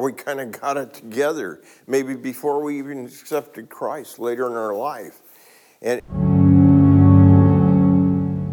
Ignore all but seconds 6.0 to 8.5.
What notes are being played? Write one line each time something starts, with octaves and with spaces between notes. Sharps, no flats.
D2 G2 F#3 C#4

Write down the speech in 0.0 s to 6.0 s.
we kind of got it together, maybe before we even accepted Christ later in our life. And,